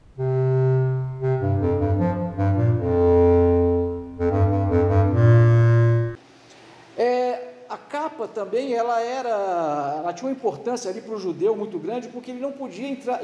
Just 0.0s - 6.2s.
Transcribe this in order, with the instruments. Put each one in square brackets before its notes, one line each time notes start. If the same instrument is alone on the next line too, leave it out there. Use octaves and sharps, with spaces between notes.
[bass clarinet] C3
C3
G2
F2
G2
F3
G2
A#2
F2
F2
G2
G2
F2
G2
A#2